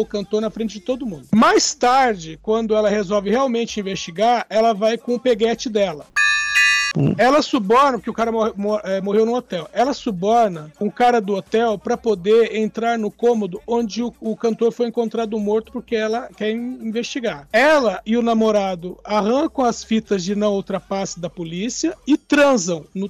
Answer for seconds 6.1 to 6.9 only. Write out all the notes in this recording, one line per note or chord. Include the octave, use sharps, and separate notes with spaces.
D6 G#6 A6 D#7
G#6 A6 B6 D#7 F7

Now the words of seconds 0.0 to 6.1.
o cantor na frente de todo mundo. Mais tarde, quando ela resolve realmente investigar, ela vai com o peguete dela.